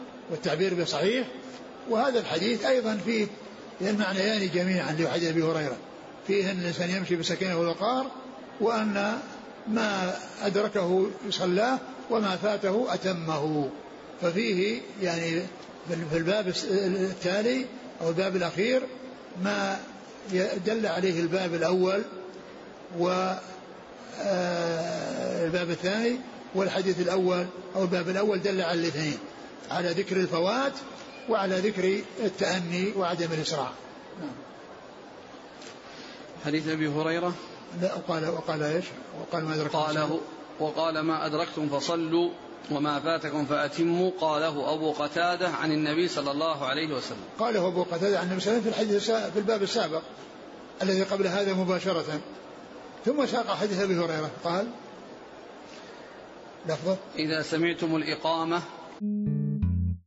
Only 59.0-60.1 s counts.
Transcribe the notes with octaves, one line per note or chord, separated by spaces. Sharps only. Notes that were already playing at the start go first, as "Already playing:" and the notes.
Already playing: G#3
D3
F2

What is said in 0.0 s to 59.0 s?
والتعبير بصحيح وهذا الحديث أيضا فيه المعنيان جميعا لحديث أبي هريرة. فيه أن الإنسان يمشي بسكينة والوقار وأن ما أدركه صلاه وما فاته أتمه. ففيه يعني في الباب التالي أو الباب الأخير ما دل عليه الباب الأول و آه، الباب الثاني والحديث الأول أو الباب الأول دل على الاثنين على ذكر الفوات وعلى ذكر التأني وعدم الإسراع نعم. حديث أبي هريرة. لا وقال وقال إيش؟ وقال ما أدركتم. قاله وقال ما أدركتم فصلوا وما فاتكم فأتموا قاله أبو قتادة عن النبي صلى الله عليه وسلم. قاله أبو قتادة عن النبي صلى الله عليه وسلم في الحديث في الباب السابق الذي قبل هذا مباشرة. ثم ساق حديث أبي هريرة. قال لفظه إذا سمعتم الإقامة